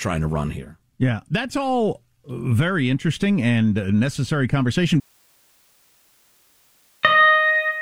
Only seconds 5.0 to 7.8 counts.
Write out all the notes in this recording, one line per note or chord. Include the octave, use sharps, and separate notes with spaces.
D#5